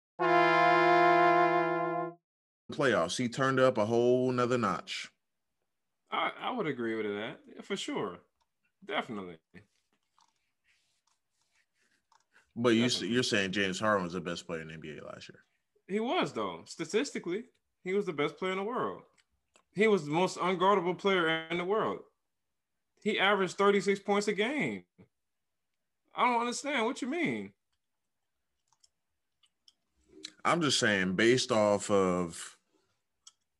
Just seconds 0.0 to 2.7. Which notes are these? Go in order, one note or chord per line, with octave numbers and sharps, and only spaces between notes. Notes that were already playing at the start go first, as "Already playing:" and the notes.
E3 F4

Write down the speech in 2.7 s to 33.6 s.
playoffs? He turned up a whole nother notch. I, I would agree with that for sure, definitely. But you you're saying James Harden was the best player in the NBA last year? He was though. Statistically, he was the best player in the world. He was the most unguardable player in the world. He averaged 36 points a game. I don't understand what you mean. I'm just saying, based off of